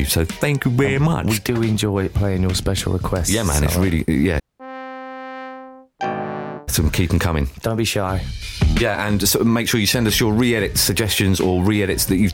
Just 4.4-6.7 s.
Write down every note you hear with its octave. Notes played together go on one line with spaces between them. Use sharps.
C4
G#1 B2 D3 G5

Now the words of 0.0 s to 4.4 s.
So thank you very much. We do enjoy playing your special requests. yeah, man, it's so, uh, really yeah.